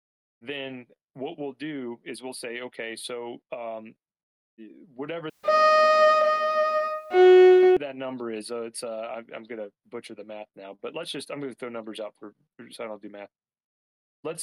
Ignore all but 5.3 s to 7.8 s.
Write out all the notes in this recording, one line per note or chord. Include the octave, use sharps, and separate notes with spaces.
D#5
D#5
F#4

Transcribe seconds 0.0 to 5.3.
then what we'll do is we'll say, okay, so um, whatever